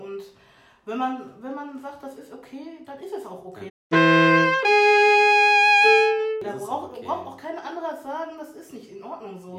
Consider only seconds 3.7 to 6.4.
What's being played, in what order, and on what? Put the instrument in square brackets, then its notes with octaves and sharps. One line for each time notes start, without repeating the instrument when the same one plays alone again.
[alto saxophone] E3 [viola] C5
[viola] G#4 [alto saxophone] G#5
[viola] A4